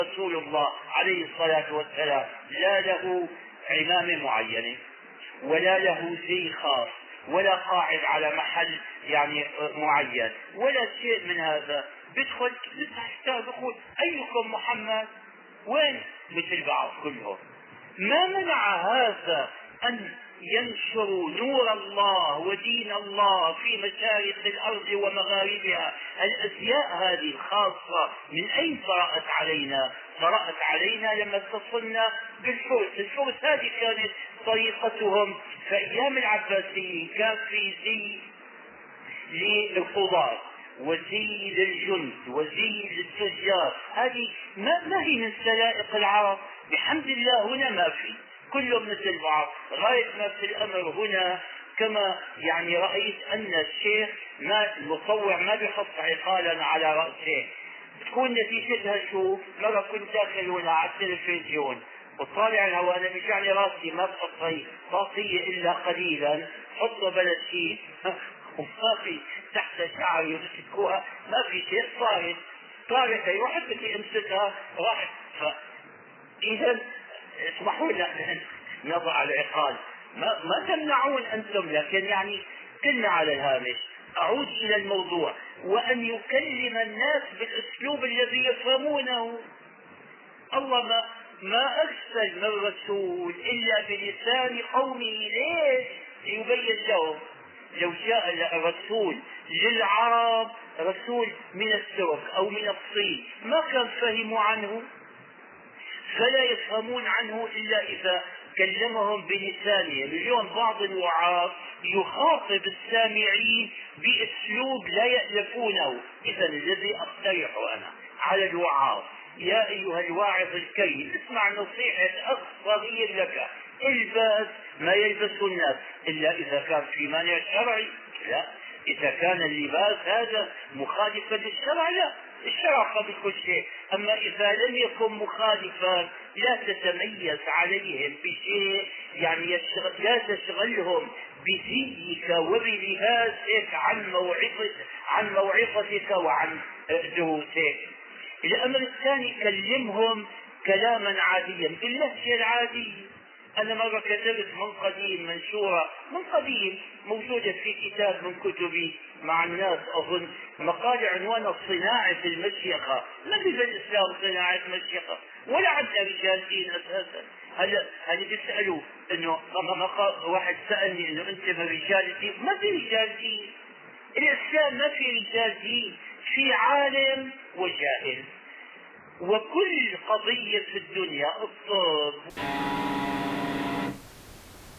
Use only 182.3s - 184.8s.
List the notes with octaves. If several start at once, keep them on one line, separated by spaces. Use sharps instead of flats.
G2 C#3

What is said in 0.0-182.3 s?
رسول الله عليه الصلاة والسلام. لا له عمامة معينة ولا له زي خاص ولا قاعد على محل يعني معين ولا شيء من هذا. بيدخل بيفتح كتاب يقول أيكم محمد؟ وين؟ مثل بعض كلهم. ما منع هذا أن ينشر نور الله ودين الله في مشارق الأرض ومغاربها. الأزياء هذه الخاصة من أين طرات علينا؟ طرات علينا لما اتصلنا بالفرس، الفرس هذه كانت طريقتهم في أيام العباسيين كان في زي للقضاة وزي للجند وزي للتجار هذه ما, ما هي من سلائق العرب؟ بحمد الله هنا ما في. كلهم مثل بعض غاية ما في الأمر هنا كما يعني رأيت أن الشيخ ما المصور ما بيحط عقالا على رأسه. تكون نتيجتها شو؟ مرة كنت داخل هنا على التلفزيون. وطالع الهواء أنا بيجعني راسي ما بحطي طاقية إلا قليلا. حطه بلا شيء وما في تحت شعري يمسكوها ما في شيء صارت. طارت هي واحد بدي أمسكها. راحت اذا اسمحوا لنا نضع العقال ما, ما تمنعون أنتم لكن يعني كلنا على الهامش أعود إلى الموضوع. وأن يكلم الناس بالأسلوب الذي يفهمونه. الله ما ما أرسل من رسول إلا بلسان قومه. ليش؟ ليبين لهم. لو جاء الرسول للعرب رسول من الترك أو من الصين ما كان فهموا عنه. فلا يفهمون عنه إلا إذا كلمهم بلسانهم اليوم بعض الوعاظ يخاطب السامعين بأسلوب لا يألفونه. إذا الذي أقترحه أنا على الوعاظ. يا أيها الواعظ الكريم اسمع نصيحة أخ صغير لك. البس ما يلبسه الناس. إلا إذا كان في مانع شرعي. لا. إذا كان اللباس هذا مخالفا للشرع لا. الشرف بكل شيء. أما إذا لم يكن مخالفا لا تتميز عليهم بشيء يعني يشغل لا تشغلهم بزيك وبلباسك عن موعظة عن موعظتك وعن دروسك الأمر الثاني كلمهم كلاما عاديا باللهجة العادية أنا مرة كتبت من قديم منشورة. من قديم موجودة في كتاب من كتبي مع الناس أظن. مقال عنوانه صناعة المشيخة. ما في الإسلام صناعة مشيخة ولا عندنا رجال دين أساسا. هلا هلا بيسألوا إنه واحد سألني إنه أنت من رجال الدين ما في رجال دين. الإسلام ما في رجال دين. في عالم وجاهل. وكل قضية في الدنيا الطب